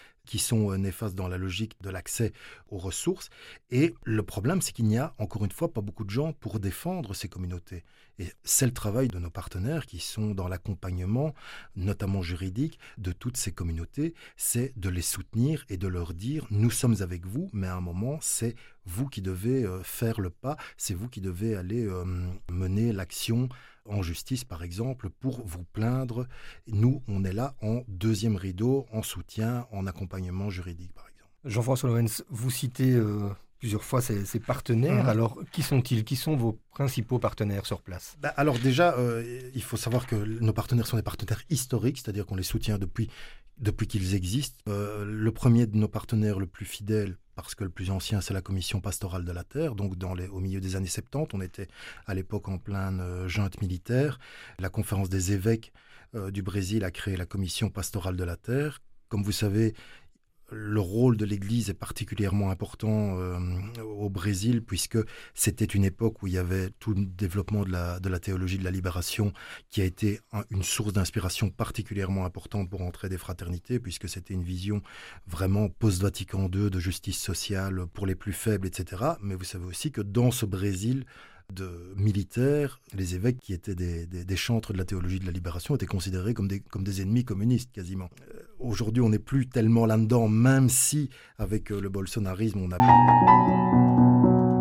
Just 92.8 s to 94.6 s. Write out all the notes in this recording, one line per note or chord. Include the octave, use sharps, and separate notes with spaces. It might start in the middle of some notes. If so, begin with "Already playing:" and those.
Already playing: B2 G5 A5
G#5 A#5
B2
G#5 A#5
F#3
A5 B5
F#3
B2
B2
F#3